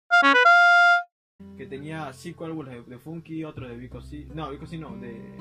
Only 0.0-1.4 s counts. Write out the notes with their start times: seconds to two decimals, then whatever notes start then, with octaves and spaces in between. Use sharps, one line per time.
0.12 F5
0.23 C#4
0.34 B4
0.45 F5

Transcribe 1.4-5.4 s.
que tenía cinco álbumes de, de Funky, otro de Vico C. No, Vico C no, de.